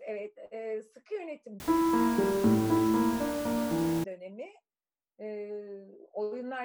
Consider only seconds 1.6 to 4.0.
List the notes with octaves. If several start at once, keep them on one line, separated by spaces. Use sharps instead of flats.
E4
A#3
G3
A2
E4
A#3
D4
A#3
E3